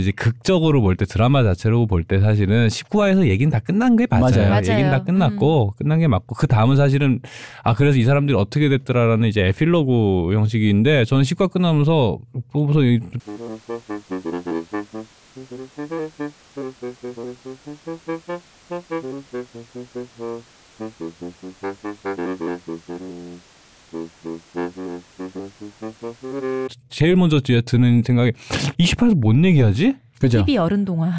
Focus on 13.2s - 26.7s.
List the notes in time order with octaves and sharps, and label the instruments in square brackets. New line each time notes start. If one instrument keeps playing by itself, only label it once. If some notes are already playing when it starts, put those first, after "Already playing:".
[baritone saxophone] G#2
A#2
A2
A#2
G#2
F#2
E2
F2
F2
E2
G#2
A2
C3
B2
C3
D3
E3
D#3
D3
C#3
C3
B2
B2
A#2
B2
C3
D3
E3
E3
F3
F3
E3
C3
C#3
B2
A#2
B2
B2
A#2
A2
E2
F2
F#2
G2
G#2
G2
F2
F#2
E2
F2
E2
F2
F#2
F2
E2
E2
F2
F#2
F2
F#2
F#2
G2
G#2
A2
A#2
C3
C#3
C3